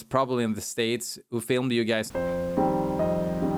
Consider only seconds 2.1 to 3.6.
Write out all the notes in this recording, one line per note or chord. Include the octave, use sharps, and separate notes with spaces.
F2 C5
D#3 G3 C4
F2 D#5
D#3 G3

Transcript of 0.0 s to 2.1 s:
probably in the states, who filmed you guys,